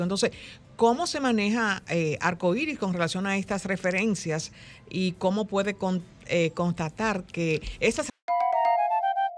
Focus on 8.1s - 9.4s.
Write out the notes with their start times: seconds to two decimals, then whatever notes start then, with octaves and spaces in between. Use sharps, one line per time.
8.28 F5 B5
8.40 F#5
8.53 E5 A#5
8.65 F5
8.77 G#5
8.90 A5
9.02 G5
9.16 G5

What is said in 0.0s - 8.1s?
Entonces, ¿cómo se maneja eh, Arcoíris con relación a estas referencias y cómo puede con- eh, constatar que esas